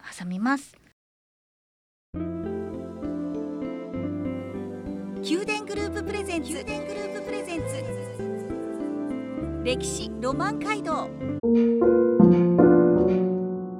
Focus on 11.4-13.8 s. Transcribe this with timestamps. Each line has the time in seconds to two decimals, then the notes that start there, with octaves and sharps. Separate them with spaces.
11.43 A#3
11.81 F4 B4
12.19 F3
12.58 B3 D4 F4
12.96 F#3